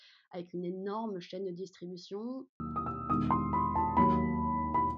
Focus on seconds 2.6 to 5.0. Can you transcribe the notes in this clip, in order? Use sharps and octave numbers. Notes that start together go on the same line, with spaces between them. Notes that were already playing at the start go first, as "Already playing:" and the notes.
Already playing: D#2 D#3 F#3 D#6 E6
D#6
E6
E1 E2 D#3 D#6
C6
B5
A5
D#2 D#3 F#3 B5
B5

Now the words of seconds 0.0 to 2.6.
avec une énorme chaîne de distribution.